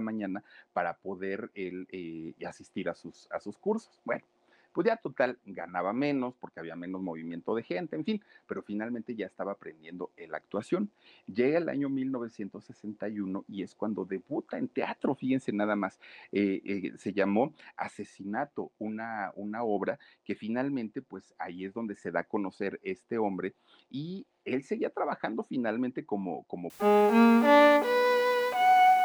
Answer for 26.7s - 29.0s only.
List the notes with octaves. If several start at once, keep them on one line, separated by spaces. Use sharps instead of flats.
G#3
A#3
D4
B4
F#5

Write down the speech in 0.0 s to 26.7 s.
mañana, para poder él eh, asistir a sus, a sus cursos. Bueno, pues ya total ganaba menos porque había menos movimiento de gente, en fin, pero finalmente ya estaba aprendiendo la actuación. Llega el año 1961 y es cuando debuta en teatro, fíjense nada más, eh, eh, se llamó Asesinato, una, una obra que finalmente pues ahí es donde se da a conocer este hombre y él seguía trabajando finalmente como, como